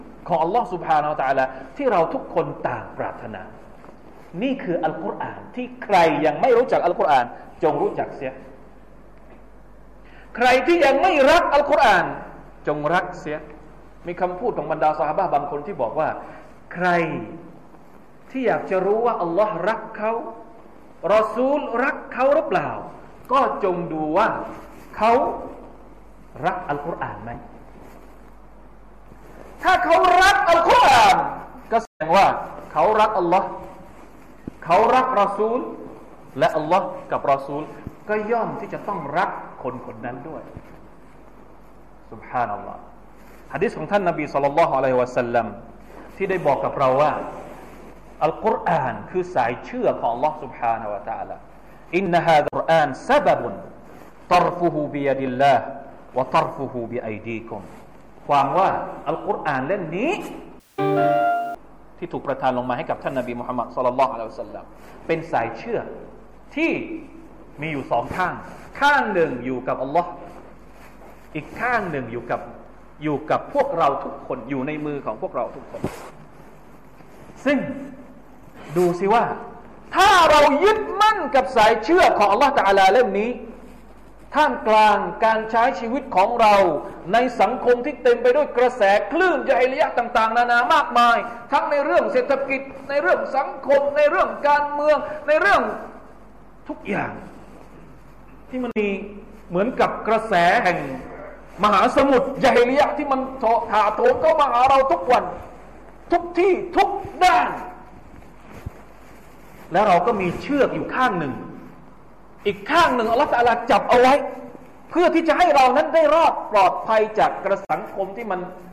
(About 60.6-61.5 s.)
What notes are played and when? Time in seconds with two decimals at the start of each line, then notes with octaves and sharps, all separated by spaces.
60.79 D3 G4
60.97 B3 D#4 F5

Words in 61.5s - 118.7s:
ที่ถูกประทานลงมาให้กับท่านนาบีมุฮัมมัดสุลลัลลอฮุอะลัยฮิสัลลัมเป็นสายเชื่อที่มีอยู่สองข้างข้างหนึ่งอยู่กับอัลลอฮ์อีกข้างหนึ่งอยู่กับอยู่กับพวกเราทุกคนอยู่ในมือของพวกเราทุกคนซึ่งดูสิว่าถ้าเรายึดมั่นกับสายเชื่อของอัลลอฮ์ตาลาเล่มนี้ท่ามกลางการใช้ชีวิตของเราในสังคมที่เต็มไปด้วยกระแสคลื่นยาฮิลิยะต่าง ๆ นานามากมายทั้งในเรื่องเศรษฐกิจ ในเรื่องสังคม ในเรื่องการเมืองในเรื่องทุกอย่างที่มันมีเหมือนกับกระแสแห่งมหาสมุทรยาฮิลิยที่มันถาโถมเข้ามาหาเราทุกวันทุกที่ทุกด้านแล้วเราก็มีเชือกอยู่ข้างหนึ่งอีกข้างหนึ่งอัลลอฮฺตาลาจับเอาไว้เพื่อที่จะให้เรานั้นได้รอดปลอดภัยจากกระสังคมที่มัน